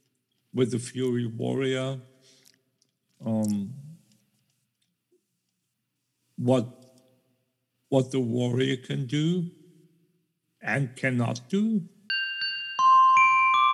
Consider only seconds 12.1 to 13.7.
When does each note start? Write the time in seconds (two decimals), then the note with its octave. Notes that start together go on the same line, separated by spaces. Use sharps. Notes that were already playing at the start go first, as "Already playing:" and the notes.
Already playing: G6 F7
12.41 G6
12.79 C6
13.17 D7
13.54 D6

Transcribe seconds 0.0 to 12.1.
with the Fury Warrior. Um, what what the warrior can do and cannot do